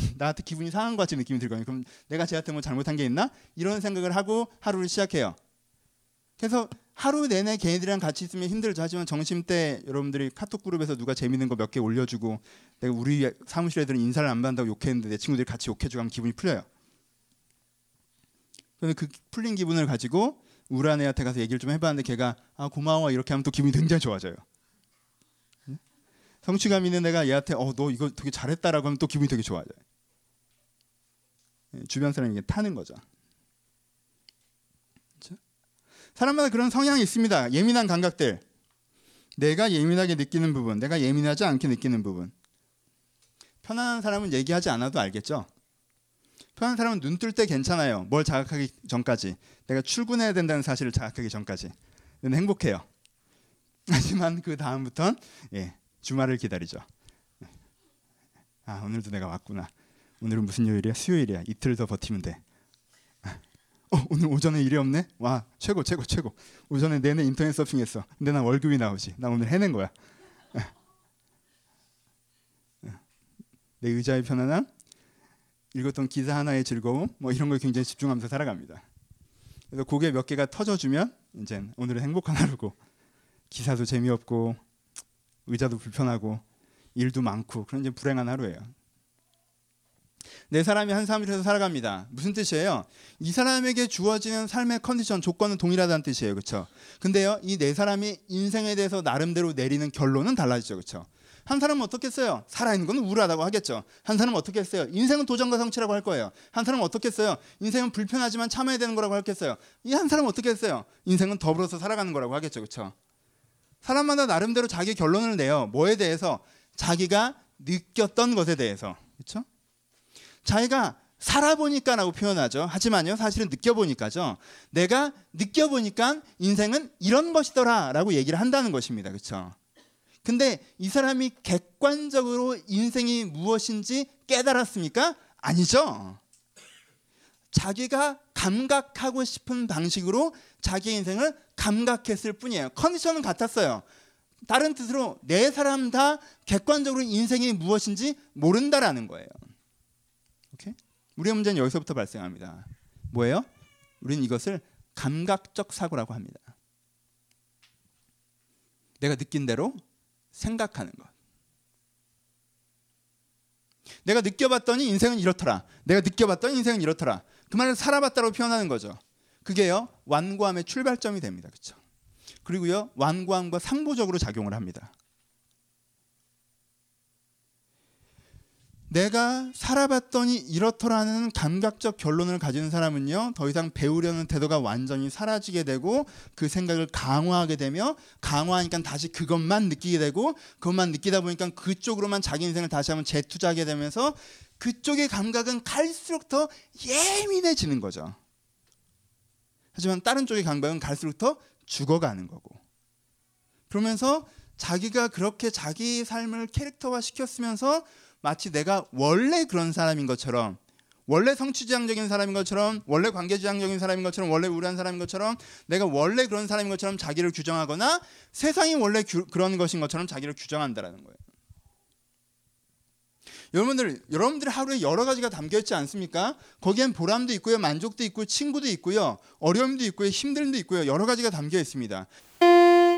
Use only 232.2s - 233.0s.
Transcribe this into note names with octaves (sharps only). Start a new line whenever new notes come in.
F4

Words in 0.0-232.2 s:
나한테 기분이 상한 것 같이 느낌이 들거든요. 그럼 내가 쟤한테 뭐 잘못한 게 있나? 이런 생각을 하고 하루를 시작해요. 그래서 하루 내내 걔네들이랑 같이 있으면 힘들죠. 하지만 점심 때 여러분들이 카톡 그룹에서 누가 재밌는 거 몇 개 올려주고 내가 우리 사무실 애들은 인사를 안 받는다고 욕했는데 내 친구들이 같이 욕해주고 하면 기분이 풀려요. 그래서 그 풀린 기분을 가지고 우울한 애한테 가서 얘기를 좀 해봤는데 걔가 아 고마워 이렇게 하면 또 기분이 굉장히 좋아져요. 성취감 있는 애가 얘한테 어 너 이거 되게 잘했다라고 하면 또 기분이 되게 좋아져요. 주변 사람에게 타는 거죠. 사람마다 그런 성향이 있습니다. 예민한 감각들. 내가 예민하게 느끼는 부분, 내가 예민하지 않게 느끼는 부분. 편안한 사람은 얘기하지 않아도 알겠죠? 편한 사람은 눈 뜰 때 괜찮아요. 뭘 자각하기 전까지. 내가 출근해야 된다는 사실을 자각하기 전까지. 행복해요. 하지만 그 다음부턴 예, 주말을 기다리죠. 아 오늘도 내가 왔구나. 오늘은 무슨 요일이야? 수요일이야. 이틀 더 버티면 돼. 어, 오늘 오전에 일이 없네. 와 최고 최고 최고. 오전에 내내 인터넷 서핑했어. 근데 나 월급이 나오지. 나 오늘 해낸 거야. 내 의자의 편안함, 읽었던 기사 하나의 즐거움, 뭐 이런 걸 굉장히 집중하면서 살아갑니다. 그래서 고개 몇 개가 터져주면 이제 오늘은 행복한 하루고 기사도 재미없고 의자도 불편하고 일도 많고 그런 이제 불행한 하루예요. 내 사람이 한 사람이라서 살아갑니다. 무슨 뜻이에요? 이 사람에게 주어지는 삶의 컨디션 조건은 동일하다는 뜻이에요. 그렇죠? 근데요. 이 네 사람이 인생에 대해서 나름대로 내리는 결론은 달라지죠. 그렇죠? 한 사람은 어떻겠어요? 살아있는 건 우울하다고 하겠죠. 한 사람은 어떻겠어요? 인생은 도전과 성취라고 할 거예요. 한 사람은 어떻겠어요? 인생은 불편하지만 참아야 되는 거라고 하겠어요. 이 한 사람은 어떻겠어요? 인생은 더불어서 살아가는 거라고 하겠죠. 그렇죠? 사람마다 나름대로 자기 결론을 내요. 뭐에 대해서? 자기가 느꼈던 것에 대해서. 그렇죠? 자기가 살아보니까라고 표현하죠. 하지만요, 사실은 느껴보니까죠. 내가 느껴보니까 인생은 이런 것이더라라고 얘기를 한다는 것입니다. 그렇죠? 근데 이 사람이 객관적으로 인생이 무엇인지 깨달았습니까? 아니죠. 자기가 감각하고 싶은 방식으로 자기 인생을 감각했을 뿐이에요. 컨디션은 같았어요. 다른 뜻으로 네 사람 다 객관적으로 인생이 무엇인지 모른다라는 거예요. 오케이? 우리의 문제는 여기서부터 발생합니다. 뭐예요? 우리는 이것을 감각적 사고라고 합니다. 내가 느낀 대로 생각하는 것. 내가 느껴봤더니 인생은 이렇더라. 내가 느껴봤더니 인생은 이렇더라. 그 말을 살아봤다고 표현하는 거죠. 그게요 완고함의 출발점이 됩니다. 그렇죠? 그리고요 완고함과 상보적으로 작용을 합니다. 내가 살아봤더니 이렇더라는 감각적 결론을 가지는 사람은요, 더 이상 배우려는 태도가 완전히 사라지게 되고 그 생각을 강화하게 되며 강화하니까 다시 그것만 느끼게 되고 그것만 느끼다 보니까 그쪽으로만 자기 인생을 다시 한번 재투자하게 되면서 그쪽의 감각은 갈수록 더 예민해지는 거죠. 하지만 다른 쪽의 감각은 갈수록 더 죽어가는 거고. 그러면서 자기가 그렇게 자기 삶을 캐릭터화 시켰으면서 마치 내가 원래 그런 사람인 것처럼 원래 성취지향적인 사람인 것처럼 원래 관계지향적인 사람인 것처럼 원래 우울한 사람인 것처럼 내가 원래 그런 사람인 것처럼 자기를 규정하거나 세상이 원래 규, 그런 것인 것처럼 자기를 규정한다라는 거예요. 여러분들 여러분들 하루에 여러 가지가 담겨 있지 않습니까? 거기엔 보람도 있고요, 만족도 있고, 친구도 있고요, 어려움도 있고요, 힘듦도 있고요, 여러 가지가 담겨 있습니다.